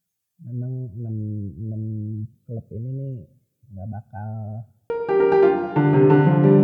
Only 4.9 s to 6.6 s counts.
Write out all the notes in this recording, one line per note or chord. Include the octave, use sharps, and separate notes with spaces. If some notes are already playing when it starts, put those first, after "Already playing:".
Already playing: A#4
G4
A#4
G4
F4
D3
C3
D3
F3
G3